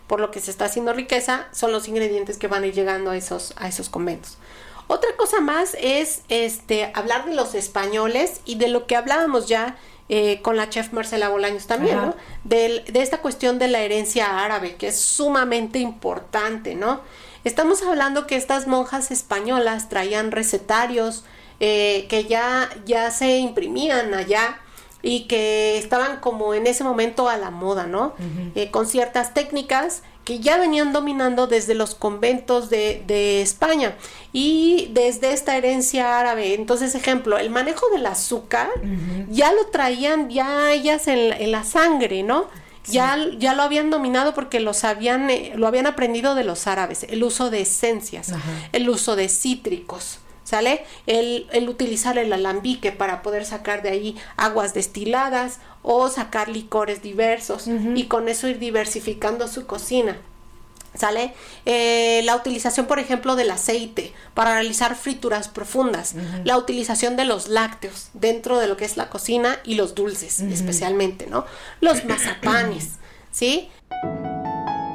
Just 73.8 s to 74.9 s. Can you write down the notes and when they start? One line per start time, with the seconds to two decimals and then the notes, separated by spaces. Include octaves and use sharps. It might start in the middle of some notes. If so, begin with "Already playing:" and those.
73.91 F#5
74.02 G#1 F#2 E3 A3 E4 E5
74.24 F#5
74.45 A5
74.67 G#5